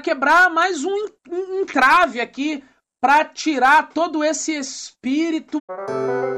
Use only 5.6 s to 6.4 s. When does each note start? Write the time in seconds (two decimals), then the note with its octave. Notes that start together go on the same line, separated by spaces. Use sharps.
5.69 F#3
5.78 G3
5.88 C3 A3
6.08 B3
6.22 C4